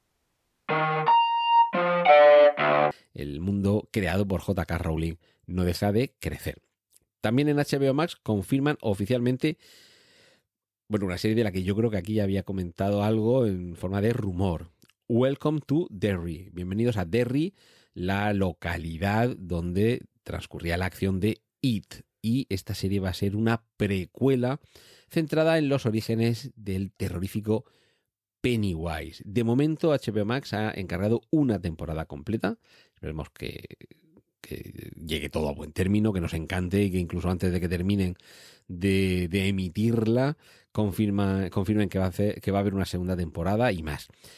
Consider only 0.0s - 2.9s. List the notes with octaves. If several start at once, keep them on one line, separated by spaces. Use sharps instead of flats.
D#3
A#5
F3
D5 F#5
D2